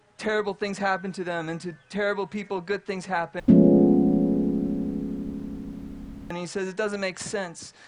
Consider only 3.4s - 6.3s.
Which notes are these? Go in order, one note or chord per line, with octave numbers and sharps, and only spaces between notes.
F3 G#3 A3 B3 C#4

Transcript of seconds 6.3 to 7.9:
And he says it doesn't make sense.